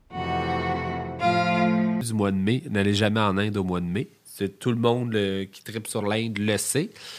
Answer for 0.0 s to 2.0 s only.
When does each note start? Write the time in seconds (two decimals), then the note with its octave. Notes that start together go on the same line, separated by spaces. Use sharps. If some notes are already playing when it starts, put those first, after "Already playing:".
0.11 F2 C3 E3 A3 F#4 F#5
1.18 A2 F3 A3 F4 F5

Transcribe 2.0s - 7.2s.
du mois de mai, on n'allait jamais en Inde au mois de mai. Tout le monde qui tripe sur l'Inde le sait.